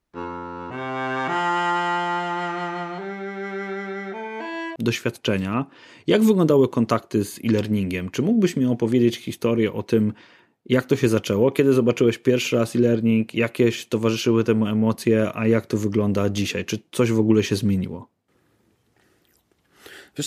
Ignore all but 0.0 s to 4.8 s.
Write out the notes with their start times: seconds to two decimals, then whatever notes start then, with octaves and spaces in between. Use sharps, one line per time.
0.14 F2
0.71 C3
1.28 F3
2.99 G3
4.13 A3
4.41 E4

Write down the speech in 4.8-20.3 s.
doświadczenia, jak wyglądały kontakty z e-learningiem? Czy mógłbyś mi opowiedzieć historię o tym, jak to się zaczęło? Kiedy zobaczyłeś pierwszy raz e-learning? Jakieś towarzyszyły temu emocje? A jak to wygląda dzisiaj? Czy coś w ogóle się zmieniło? Wiesz